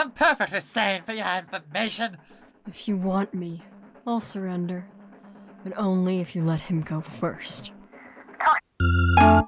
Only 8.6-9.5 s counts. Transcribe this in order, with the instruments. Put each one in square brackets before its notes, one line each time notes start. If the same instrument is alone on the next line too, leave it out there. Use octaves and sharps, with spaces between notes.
[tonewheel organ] F2 F6
[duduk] A3 [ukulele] D4 G#5